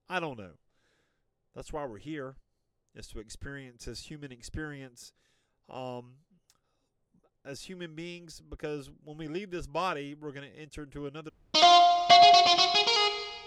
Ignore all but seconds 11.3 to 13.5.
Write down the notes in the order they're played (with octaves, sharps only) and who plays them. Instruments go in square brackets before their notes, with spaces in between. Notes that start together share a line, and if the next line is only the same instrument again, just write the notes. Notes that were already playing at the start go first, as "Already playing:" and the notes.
[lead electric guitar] D#4
[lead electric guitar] F4 [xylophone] F5
[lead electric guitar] F#4 [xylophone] F5
[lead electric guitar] G#4
F#4
F4
F#4
G#4
A#4
G#4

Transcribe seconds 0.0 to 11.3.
I don't know. That's why we're here, is to experience this human experience um, as human beings because when we leave this body, we're going to enter into another